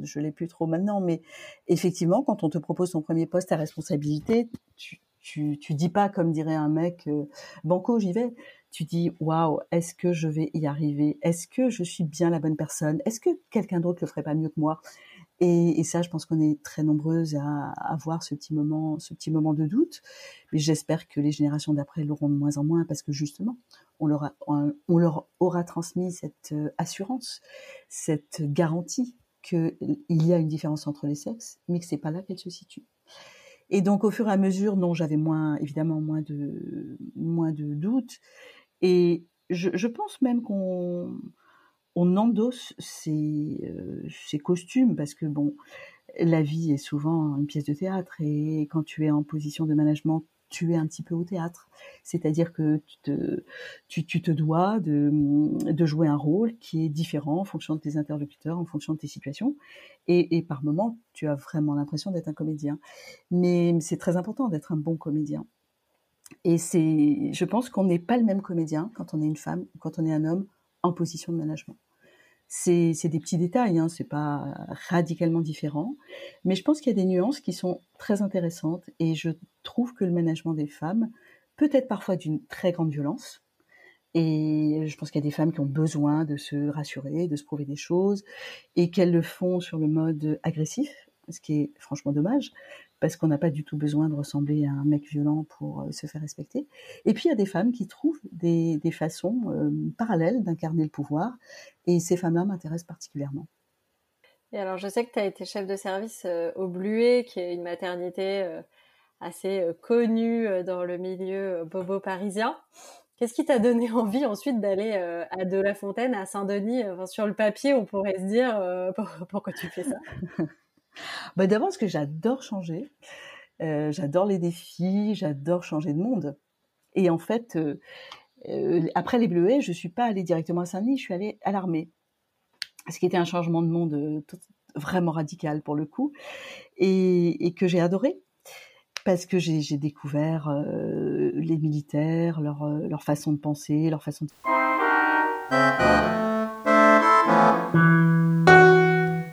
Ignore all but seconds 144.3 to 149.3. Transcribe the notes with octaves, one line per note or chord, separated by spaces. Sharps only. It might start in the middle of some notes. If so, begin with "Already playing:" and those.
C4 D#4 E4 C5 C6
D4 D#4 F#4 G4 A#4
C#3 C4 E5 G6
D2 B2 F3 D#5 G5 F#6
A3
A3 D4 C5 E5
E4 A4 C6
E3 F3 A3 B3 C#4
E3
F#4